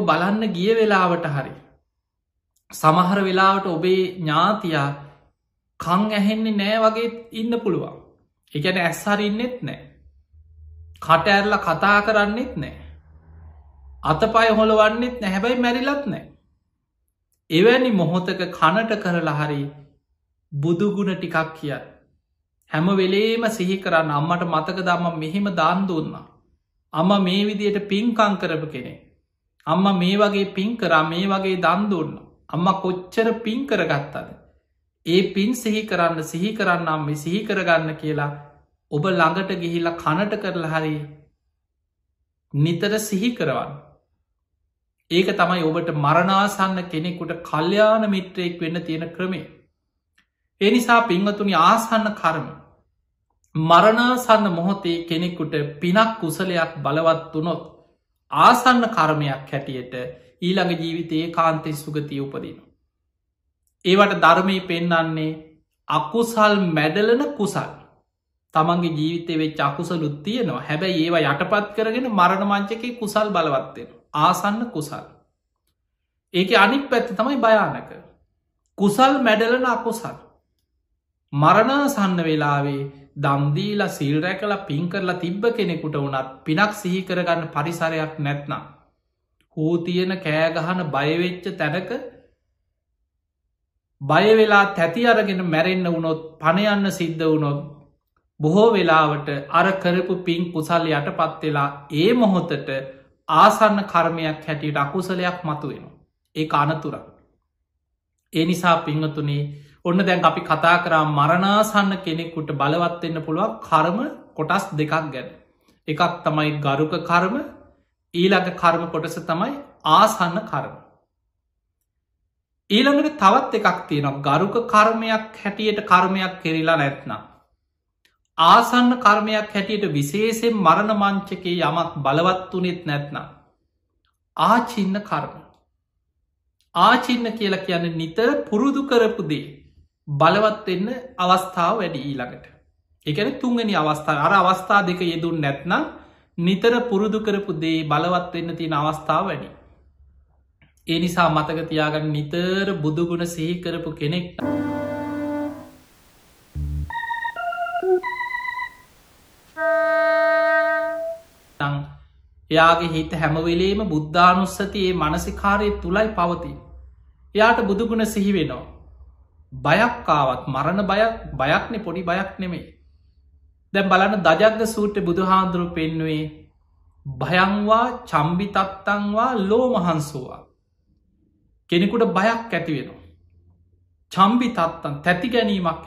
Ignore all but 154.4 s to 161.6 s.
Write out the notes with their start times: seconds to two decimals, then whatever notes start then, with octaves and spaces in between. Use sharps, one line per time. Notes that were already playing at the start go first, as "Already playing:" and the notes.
154.41 G#1 E2 D4
156.55 D2
156.90 A#5
157.36 F5
157.82 F#4
158.03 B5
159.58 D#4 E5